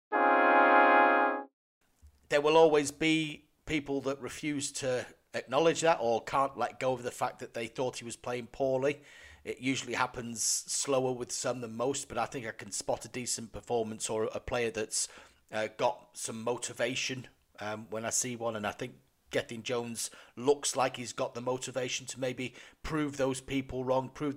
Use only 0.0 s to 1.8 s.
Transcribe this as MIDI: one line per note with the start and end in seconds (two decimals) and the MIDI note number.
0.14 1.42 60
0.14 1.42 61
0.14 1.42 63
0.14 1.42 65
0.14 1.42 68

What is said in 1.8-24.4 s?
There will always be people that refuse to acknowledge that or can't let go of the fact that they thought he was playing poorly. It usually happens slower with some than most, but I think I can spot a decent performance or a player that's uh, got some motivation um, when I see one, and I think Gethin Jones looks like he's got the motivation to maybe prove those people wrong, prove